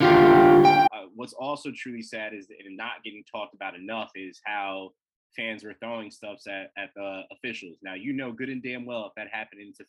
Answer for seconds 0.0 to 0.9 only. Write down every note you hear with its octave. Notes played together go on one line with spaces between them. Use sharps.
D3 F4 G4
G5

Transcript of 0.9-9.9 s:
Uh, what's also truly sad is that not getting talked about enough is how fans were throwing stuffs at, at the officials. Now you know good and damn well if that happened in